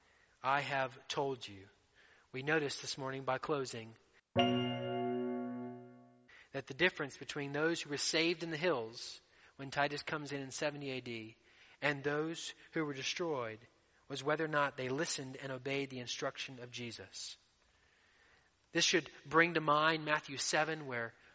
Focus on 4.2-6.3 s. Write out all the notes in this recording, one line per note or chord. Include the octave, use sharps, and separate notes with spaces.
B2 C#5 F5 F7